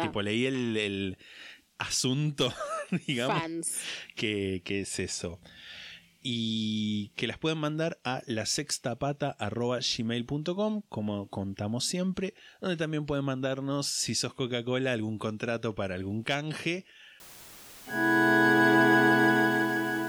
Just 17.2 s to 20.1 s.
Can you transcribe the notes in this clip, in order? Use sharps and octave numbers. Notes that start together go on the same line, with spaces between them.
C3 A3 E4 G#4 F#5 G#6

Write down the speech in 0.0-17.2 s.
Tipo, leí el, el asunto, digamos. Fans. que, que es eso. Y que las pueden mandar a la gmail.com como contamos siempre, donde también pueden mandarnos, si sos Coca-Cola, algún contrato para algún canje